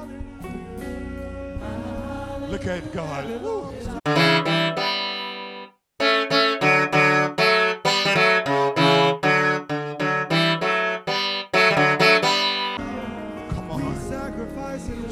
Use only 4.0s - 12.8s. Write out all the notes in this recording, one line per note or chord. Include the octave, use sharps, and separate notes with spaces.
D3
C#3 E3
E3 G3
G3 B3
A3 C#4
A3 C#4
D3 F#3
D3 F#3
F#3 A3
G3 B3
G3
F#3 A3
C#3
C#3 E3
D3 F#3
D3
D3 F#3
E3 G3
F#3 A3
G3 B3
F#3 A3
G3
D3 F#3
F#3 A3
G3 B3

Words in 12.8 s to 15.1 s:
Come on.